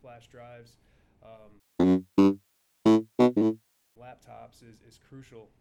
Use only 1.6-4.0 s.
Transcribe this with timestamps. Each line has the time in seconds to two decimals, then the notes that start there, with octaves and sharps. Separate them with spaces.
1.79 F2
1.84 F#2
2.18 G2
2.85 A2
3.19 B2
3.37 G#2
3.42 A2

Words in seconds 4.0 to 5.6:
laptops is, is crucial.